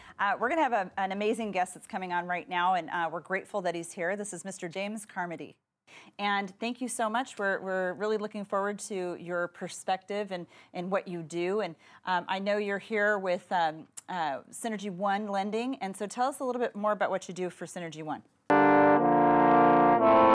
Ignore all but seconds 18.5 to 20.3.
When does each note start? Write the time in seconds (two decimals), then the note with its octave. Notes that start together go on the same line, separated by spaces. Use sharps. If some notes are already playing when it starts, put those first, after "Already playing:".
Already playing: D3 G3 A#3 D4
18.97 D3 F3 A#3
19.96 A#2 A3 C4 E4